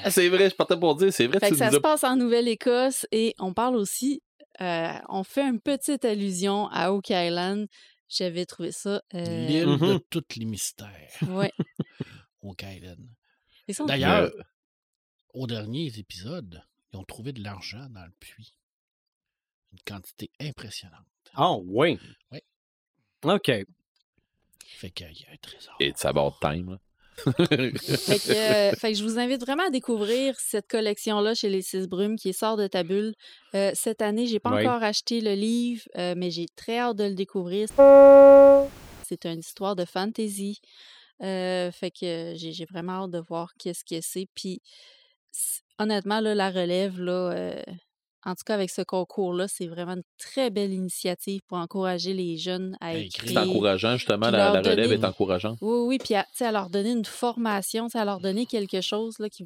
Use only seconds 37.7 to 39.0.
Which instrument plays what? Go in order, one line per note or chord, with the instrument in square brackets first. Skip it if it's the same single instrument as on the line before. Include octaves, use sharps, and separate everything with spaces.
[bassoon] C#4